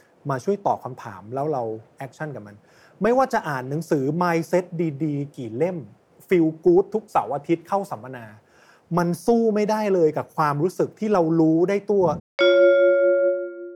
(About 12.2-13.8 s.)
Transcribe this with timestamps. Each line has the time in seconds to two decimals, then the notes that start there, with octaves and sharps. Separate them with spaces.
12.39 F4 C#5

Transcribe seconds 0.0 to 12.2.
มาช่วยตอบคำถามแล้วเรา action กับมัน ไม่ว่าจะอ่านหนังสือ mindset ดีๆ กี่เล่ม feel good ทุกเสาร์อาทิตย์เข้าสัมมนา มันสู้ไม่ได้เลยกับความรู้สึกที่เรารู้ได้ตัว